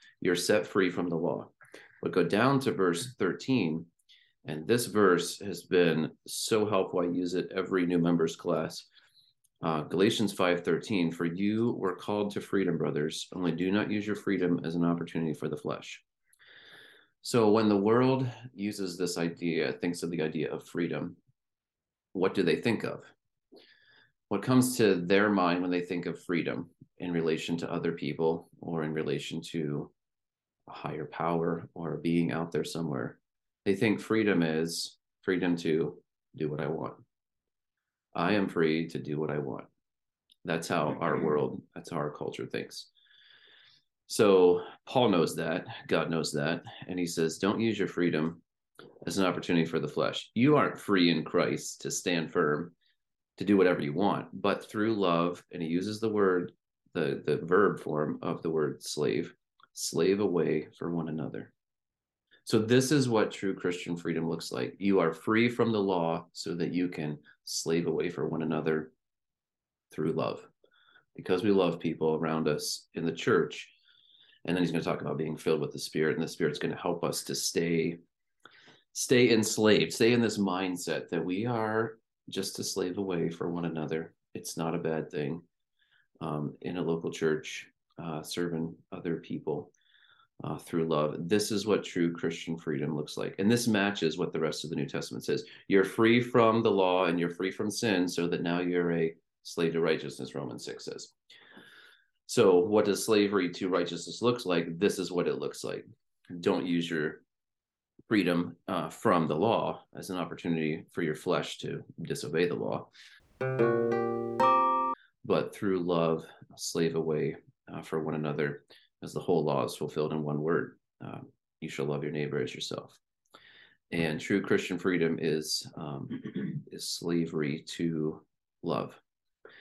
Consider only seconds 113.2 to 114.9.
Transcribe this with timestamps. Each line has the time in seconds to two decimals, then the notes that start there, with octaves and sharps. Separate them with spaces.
113.41 C3
113.59 A#2 F#4
113.92 G4
114.40 C4 A#5 D6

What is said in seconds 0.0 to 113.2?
You're set free from the law. But go down to verse 13. And this verse has been so helpful. I use it every new members class. Uh, Galatians 5:13 For you were called to freedom, brothers, only do not use your freedom as an opportunity for the flesh. So when the world uses this idea, thinks of the idea of freedom, what do they think of? What comes to their mind when they think of freedom in relation to other people or in relation to a higher power or a being out there somewhere. They think freedom is freedom to do what I want. I am free to do what I want. That's how our world, that's how our culture thinks. So Paul knows that, God knows that, and he says, don't use your freedom as an opportunity for the flesh. You aren't free in Christ to stand firm, to do whatever you want, but through love, and he uses the word, the the verb form of the word slave, slave away for one another. So, this is what true Christian freedom looks like. You are free from the law so that you can slave away for one another through love. Because we love people around us in the church. And then he's going to talk about being filled with the Spirit, and the Spirit's going to help us to stay stay enslaved, stay in this mindset that we are just to slave away for one another. It's not a bad thing. Um, in a local church, uh, serving other people uh, through love. This is what true Christian freedom looks like. And this matches what the rest of the New Testament says. You're free from the law and you're free from sin, so that now you're a slave to righteousness, Romans 6 says. So, what does slavery to righteousness looks like? This is what it looks like. Don't use your freedom uh, from the law as an opportunity for your flesh to disobey the law,